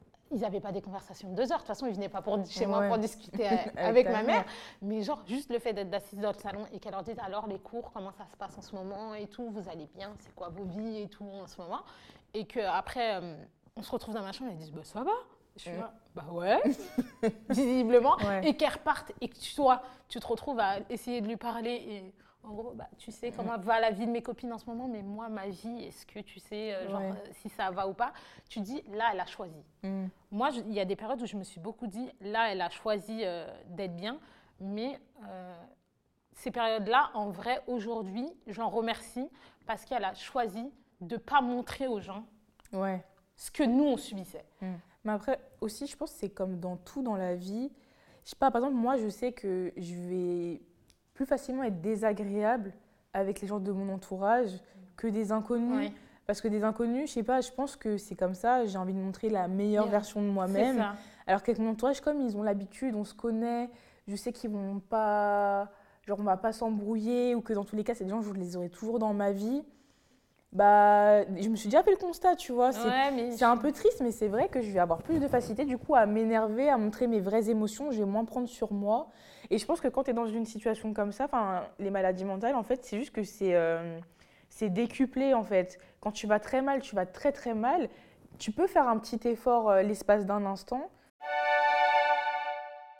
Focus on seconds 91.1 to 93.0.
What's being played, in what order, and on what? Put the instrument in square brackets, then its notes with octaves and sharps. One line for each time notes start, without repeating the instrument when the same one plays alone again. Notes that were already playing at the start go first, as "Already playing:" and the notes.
[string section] D5 F#5 A5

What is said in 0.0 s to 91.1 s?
ils n'avaient pas des conversations de deux heures. De toute façon, ils ne venaient pas pour, chez moi pour discuter avec, ma mère. Mais genre, juste le fait d'être assise dans le salon et qu'elle leur dise alors les cours, comment ça se passe en ce moment et tout, vous allez bien, c'est quoi vos vies et tout en ce moment? Et qu'après, euh, on se retrouve dans ma chambre et ils disent bah, ça va. Je suis là, bah ouais, visiblement. Et qu'elle reparte et que toi, tu te retrouves à essayer de lui parler et en gros, bah, tu sais comment va la vie de mes copines en ce moment, mais moi, ma vie, est-ce que tu sais euh, genre, euh, si ça va ou pas? Tu dis, là, elle a choisi. Mm. Moi, il y a des périodes où je me suis beaucoup dit, là, elle a choisi euh, d'être bien, mais ces périodes-là, en vrai, aujourd'hui, j'en remercie parce qu'elle a choisi de ne pas montrer aux gens ouais ce que nous, on subissait. Hmm. Mais après, aussi, je pense que c'est comme dans tout dans la vie. Je sais pas, par exemple, moi, je sais que je vais plus facilement être désagréable avec les gens de mon entourage que des inconnus. Parce que des inconnus, je sais pas, je pense que c'est comme ça, j'ai envie de montrer la meilleure version de moi-même. Alors qu'avec mon entourage, comme ils ont l'habitude, on se connaît, je sais qu'ils vont pas. Genre, on va pas s'embrouiller, ou que dans tous les cas, c'est des gens, je les aurai toujours dans ma vie bah, je me suis déjà fait le constat, tu vois. C'est un peu triste, mais c'est vrai que je vais avoir plus de facilité du coup à m'énerver, à montrer mes vraies émotions, je vais moins prendre sur moi. Et je pense que quand tu es dans une situation comme ça, les maladies mentales, en fait, c'est juste que c'est euh, décuplé en fait. Quand tu vas très mal, tu vas très très mal. Tu peux faire un petit effort euh, l'espace d'un instant,